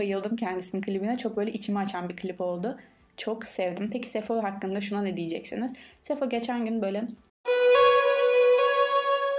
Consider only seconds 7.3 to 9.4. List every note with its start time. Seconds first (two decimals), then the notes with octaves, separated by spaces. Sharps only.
7.47 B4
7.75 C#5
8.03 B4
8.59 C#5